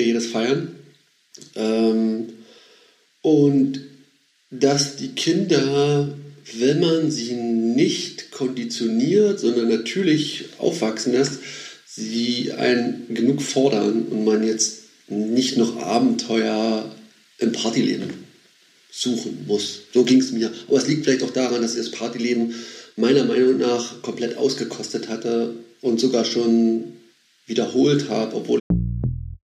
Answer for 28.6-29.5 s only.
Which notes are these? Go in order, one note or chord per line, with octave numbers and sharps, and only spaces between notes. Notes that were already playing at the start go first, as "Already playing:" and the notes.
A#1
E1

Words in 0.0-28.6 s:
jedes Feiern. Ähm, und dass die Kinder, wenn man sie nicht konditioniert, sondern natürlich aufwachsen lässt, sie einen genug fordern und man jetzt nicht noch Abenteuer im Partyleben suchen muss. So ging es mir. Aber es liegt vielleicht auch daran, dass ich das Partyleben meiner Meinung nach komplett ausgekostet hatte und sogar schon wiederholt habe, obwohl